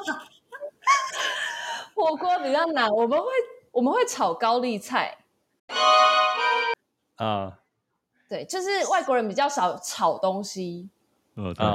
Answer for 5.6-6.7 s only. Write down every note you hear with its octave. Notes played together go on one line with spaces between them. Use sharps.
D#5 F#5 C6 C#6 D#6 F#6
A#4 B4 G6 D7